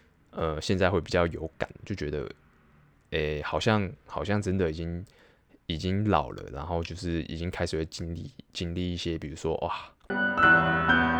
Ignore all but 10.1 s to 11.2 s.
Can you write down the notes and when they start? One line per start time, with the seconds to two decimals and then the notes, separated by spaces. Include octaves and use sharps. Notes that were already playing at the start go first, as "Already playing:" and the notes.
Already playing: G3 B3 F#6
10.38 E6
10.43 E2 F#6
10.88 B3 G6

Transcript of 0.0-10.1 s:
呃，现在会比较有感，就觉得，诶、好像好像真的已经已经老了，然后就是已经开始会经历经历一些，比如说哇。